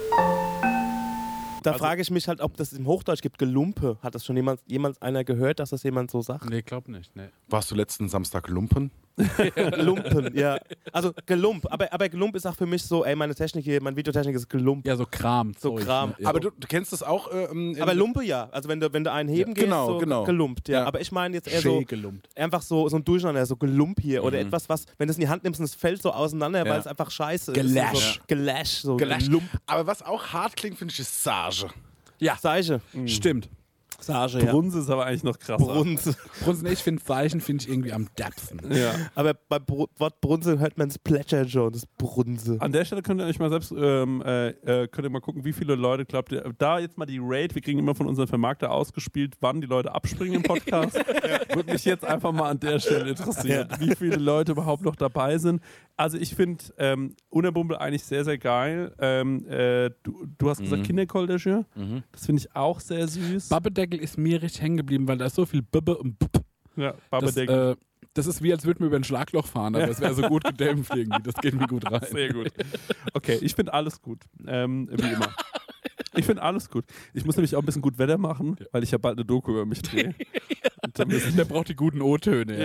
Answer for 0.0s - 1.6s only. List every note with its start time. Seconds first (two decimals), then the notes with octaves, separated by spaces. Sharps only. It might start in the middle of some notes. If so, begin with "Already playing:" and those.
Already playing: A4
0.12 A#5
0.18 F3 A5
0.63 A#3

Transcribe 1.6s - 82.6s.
Da Also, frage ich mich halt, ob das im Hochdeutsch gibt. Gelumpe. Hat das schon jemand, jemand einer gehört, dass das jemand so sagt? Nee, glaub nicht. Nee. Warst du letzten Samstag Lumpen? Lumpen, ja. Also Gelump. Aber, aber Gelump ist auch für mich so, ey, meine Technik hier, meine Videotechnik ist Gelump. Ja, so Kram. So Zeug, Kram. Ne? Aber du, du kennst das auch? Äh, ähm, Aber Lumpe ja. Also wenn du, wenn du einen heben Ja, gehst, genau, so genau. gelumpt, ja. Ja. Aber ich meine jetzt eher so, gelumpt. einfach so, so ein Durcheinander, so Gelump hier. Mhm. Oder etwas, was, wenn du es in die Hand nimmst und es fällt so auseinander, Ja. weil es einfach scheiße Gelash. ist. So, Gelash. So Gelascht. Gelump. Aber was auch hart klingt, finde ich, ist Sage. Ja, Sage. stimmt. Sage, ja. Brunse ist aber eigentlich noch krasser. Brunse. Brunsen, ich finde Zeichen finde ich irgendwie am deppsten. Ja. Aber beim Br Wort Brunse hört man das Plätschern schon, das Brunse. An der Stelle könnt ihr euch mal selbst ähm, äh, äh, könnt ihr mal gucken, wie viele Leute glaubt ihr. Da jetzt mal die Rate, wir kriegen immer von unseren Vermarkter ausgespielt, wann die Leute abspringen im Podcast. Würde mich jetzt einfach mal an der Stelle interessieren, wie viele Leute überhaupt noch dabei sind. Also ich finde ähm, Unerbumbel eigentlich sehr, sehr geil. Ähm, äh, du, du hast gesagt Kinderkoldesche. Das finde ich auch sehr süß. Babbedeckel ist mir richtig hängen geblieben, weil da ist so viel Bibbe und Bup. ja, Das, Babadeckel. äh, das ist wie, als würden wir über ein Schlagloch fahren, aber es wäre so gut gedämpft irgendwie. Das geht mir gut rein. Sehr gut. Okay, ich finde alles gut. Ähm, wie immer. Ich finde alles gut. Ich muss nämlich auch ein bisschen gut Wetter machen, weil ich ja bald eine Doku über mich drehe. Der braucht die guten O-Töne.